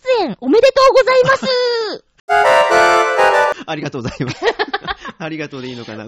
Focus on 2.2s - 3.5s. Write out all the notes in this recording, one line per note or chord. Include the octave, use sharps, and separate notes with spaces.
G#4 F5 F#5
C5 D5 E5 A#5 B5
F4 A4 C5 E5 D6 F#6
G4 B4 C5 D#5 G#5 A#5
B4 D5 A5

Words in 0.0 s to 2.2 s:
出演おめでとうございます。